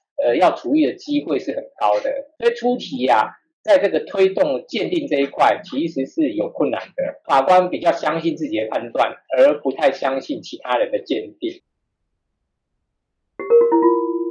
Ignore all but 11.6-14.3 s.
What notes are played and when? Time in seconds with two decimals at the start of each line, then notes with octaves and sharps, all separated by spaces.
13.40 G4
13.50 A#4
13.61 F#4
13.72 E4
13.82 F4